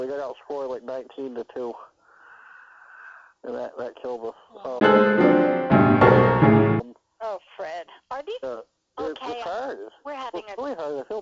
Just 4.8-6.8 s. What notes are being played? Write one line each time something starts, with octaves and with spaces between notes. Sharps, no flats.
G#3 G#4 A4 C5 F#6
F3 F#3 C4 D4
A1 G2 B2
B1 F#4 A#4 C5 A5 C#6
A2 C#3 E3